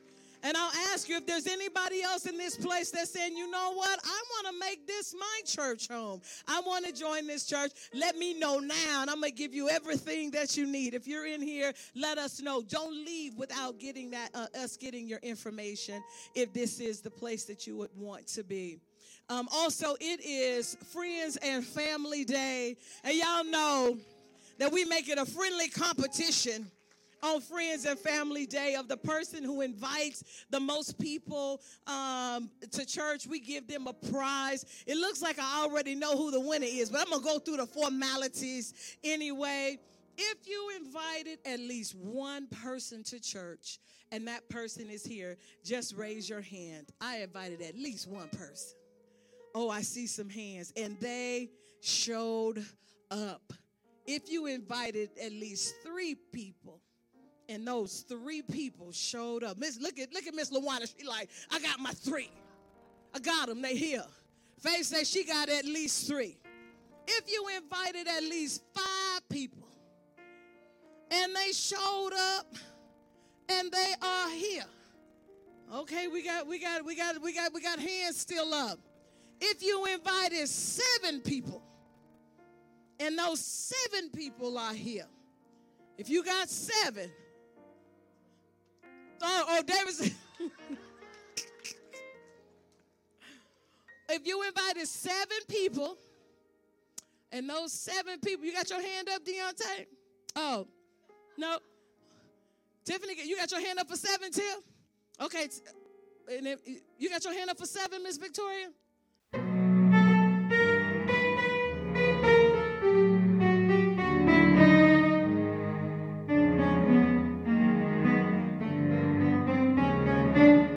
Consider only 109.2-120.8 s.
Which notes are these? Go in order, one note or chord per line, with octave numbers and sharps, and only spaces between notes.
B2 F#3 A3 C5
A4
G2 E3 A3 A#4
B4
B4
D#2 C#3 F3
B4
A#4
A4
A2 F#3 A3 G4
F#4
G4
D#2 D3 F#3 A3 F#4
E4
D#4
G#2 D#3 G#3
E2 C#3 F3 G#3 D4
C#4
B3
F#2 D#3 G#3 A#3
B3
A#3
G2 D3 F3 A3
A#3
B3
C4
D#2 C#3 F3 G#3 C#4
C#4
D4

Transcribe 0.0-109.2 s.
And I'll ask you if there's anybody else in this place that's saying, you know what? I want to make this my church home. I want to join this church. Let me know now, and I'm going to give you everything that you need. If you're in here, let us know. Don't leave without getting that, uh, us getting your information if this is the place that you would want to be. Um, also, it is Friends and Family Day, and y'all know that we make it a friendly competition on Friends and Family Day of the person who invites the most people um, to church. We give them a prize. It looks like I already know who the winner is, but I'm going to go through the formalities anyway. If you invited at least one person to church and that person is here, just raise your hand. I invited at least one person. Oh, I see some hands. And they showed up. If you invited at least three people, and those three people showed up. Miss, look at look at Miss Lawana. She like, I got my three. I got them. They here. Faith says she got at least three. If you invited at least five people, and they showed up, and they are here. Okay, we got we got we got we got we got hands still up. If you invited seven people And those seven people are here. If you got seven, oh, oh if you invited seven people, and those seven people, you got your hand up, Deontay? Oh, no. Tiffany, you got your hand up for seven, Tim? Okay. And if, you got your hand up for seven, Miss Victoria?